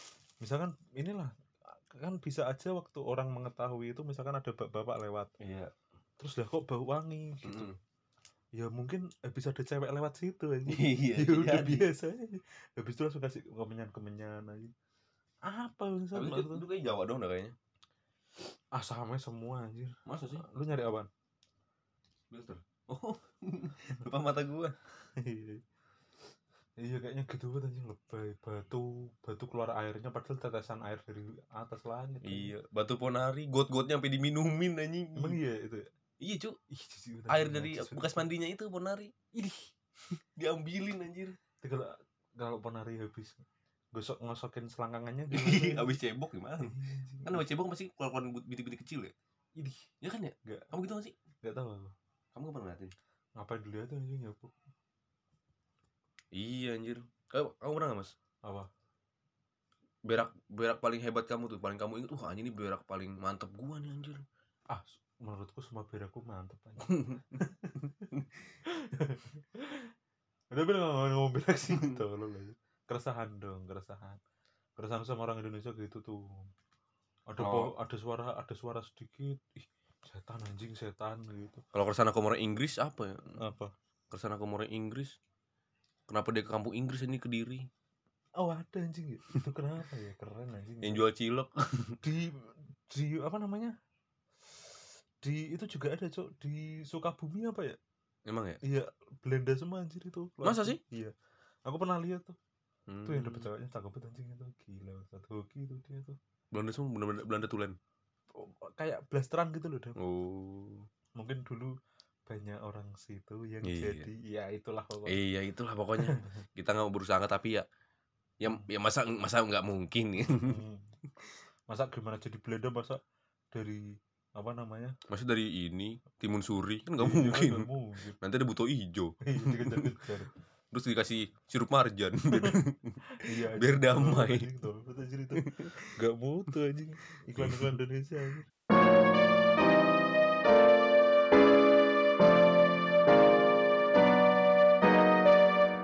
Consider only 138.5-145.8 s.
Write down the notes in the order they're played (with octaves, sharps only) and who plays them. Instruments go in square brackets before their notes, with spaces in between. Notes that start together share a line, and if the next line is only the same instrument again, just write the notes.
[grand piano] A2 F3 A#3 D#4 F#4 [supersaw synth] C#5
[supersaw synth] D5
[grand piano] E3 G3 C4 D#4 [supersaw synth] D#5
[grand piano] A3 C4 F4 A#4 [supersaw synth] D5
[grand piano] G#3 C#4 E4 G#4 B4 [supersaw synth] D5
[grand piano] C3 F3 A3 D4 [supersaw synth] D5
[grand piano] D#3 G#3 C4 F4 A#4 [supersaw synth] D5
[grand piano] B2 F#3 B3 D4 [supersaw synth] D5
[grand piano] F#3 A#3 D#4 G#4 B4 [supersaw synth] D#5
[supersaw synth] D5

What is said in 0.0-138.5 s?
Misalkan inilah kan bisa aja waktu orang mengetahui itu misalkan ada bapak-bapak lewat Iya. terus lah kok bau wangi gitu ya mungkin ada cewek lewat situ aja Iya. ya udah biasa aja habis itu langsung kasih kemenyan kemenyan aja apa bangsat Tapi itu, itu kayak Jawa dong dah kayaknya. ah sama semua anjir Masa sih? lu nyari apaan Filter. Oh. Depan mata gua. iya kayaknya gitu banget anjing lebay batu batu keluar airnya padahal tetesan air dari atas langit Iya, batu ponari, got-gotnya sampai diminumin anjing. emang iya itu ya? Iya, banget, Air dari bekas mandinya itu ponari. Ih, diambilin anjir. Tapi kalau kalau penari habis gosok ngosokin selangkangannya gimana Habis cebok gimana? Iya. Kan habis cebok pasti keluar-keluar bintik-bintik kecil ya? Idih, Ya kan ya? Nggak. Kamu gitu gak sih? nggak tahu aku. Kamu kapan ngeliatin? ngapain dilihat anjing ya Bu? Iya anjir. Kamu, kamu pernah gak mas? apa Berak berak paling hebat kamu tuh, paling kamu inget, wah anjing ini berak paling mantep gua nih anjir. ah menurutku semua berakku mantep anjing udah bilang nggak mau berak sih tolong aja keresahan dong keresahan keresahan sama orang Indonesia gitu tuh ada Oh. ada suara ada suara sedikit ih setan anjing setan gitu Kalau ke sana Komoro Inggris apa ya? apa Ke sana Komoro Inggris. Kenapa dia ke kampung Inggris ini kediri? oh ada anjing ya itu kenapa ya keren anjing Yang jual cilok. di di apa namanya di itu juga ada cok di Sukabumi apa ya Emang ya? iya Belanda semua anjir itu Masa sih? iya aku pernah lihat tuh Hmm. tuh yang dapet ceweknya cakep banget anjing itu gila satu hoki itu dia tuh Belanda semua bener-bener Belanda tulen. Oh, kayak blasteran gitu loh Dam. Oh. mungkin dulu banyak orang situ yang Iya. jadi ya itulah pokoknya Iya itulah pokoknya. Kita nggak mau berusaha nggak, tapi ya ya ya masa masa nggak mungkin Hmm. masa gimana jadi Belanda masa dari apa namanya Maksudnya dari ini Timun Suri kan nggak Iya, mungkin. nggak mungkin Nanti ada buto hijau, Iya, terus dikasih sirup marjan. iya Biar anjing. damai. Anjing, tolol anjir itu gak mutu anjing iklan-iklan Indonesia anjing.